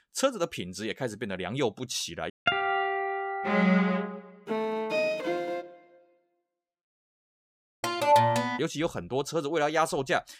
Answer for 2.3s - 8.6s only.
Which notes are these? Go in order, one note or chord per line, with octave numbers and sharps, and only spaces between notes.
G4 F5
F#3 G#3
A3
D#5
F4 C5
F4
D4
A#2
B3